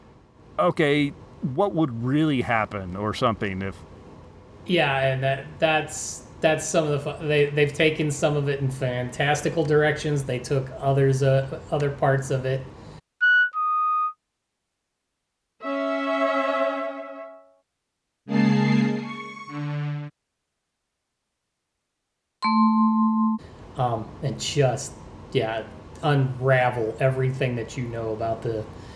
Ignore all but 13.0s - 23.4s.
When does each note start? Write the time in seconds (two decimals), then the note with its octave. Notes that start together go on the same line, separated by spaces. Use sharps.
13.22 F#6
13.56 D#6
15.62 C#4 E5
18.26 C#3 G#3 A#3 G#4 A5 C7
19.01 C#6
19.47 D3
22.43 A3 C6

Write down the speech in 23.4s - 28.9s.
um, and just yeah, unravel everything that you know about the